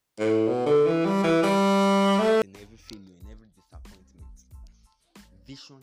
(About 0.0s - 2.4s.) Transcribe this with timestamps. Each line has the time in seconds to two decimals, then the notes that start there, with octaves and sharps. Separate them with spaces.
0.20 A2
0.47 B2
0.66 D3
0.86 E3
1.05 G3
1.24 E3
1.43 G3
2.19 A3